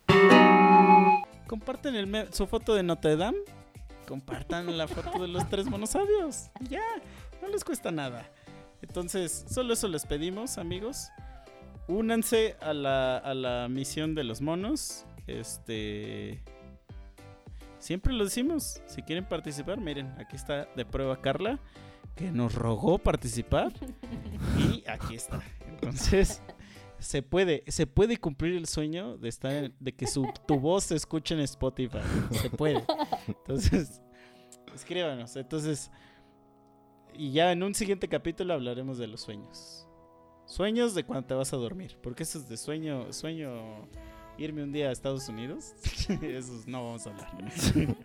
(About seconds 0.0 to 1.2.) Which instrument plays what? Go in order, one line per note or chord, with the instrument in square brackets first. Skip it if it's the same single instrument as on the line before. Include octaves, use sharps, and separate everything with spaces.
[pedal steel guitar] F#3 G3 F#4 [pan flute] G4
[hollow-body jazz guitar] B3 D#4 [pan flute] G#5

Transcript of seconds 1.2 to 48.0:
comparten su foto de Notre Dame, compartan la foto de los tres monosabios, ya, no les cuesta nada. Entonces, solo eso les pedimos, amigos. Únanse a la, a la misión de los monos. Este. Siempre lo decimos. Si quieren participar, miren, aquí está de prueba Carla, que nos rogó participar. Y aquí está. Entonces, se puede, se puede cumplir el sueño de estar, de que su, tu voz se escuche en Spotify. Se puede. Entonces, escríbanos. Entonces, y ya en un siguiente capítulo hablaremos de los sueños. Sueños de cuando te vas a dormir. Porque eso es de sueño, sueño irme un día a Estados Unidos. Esos no vamos a hablar.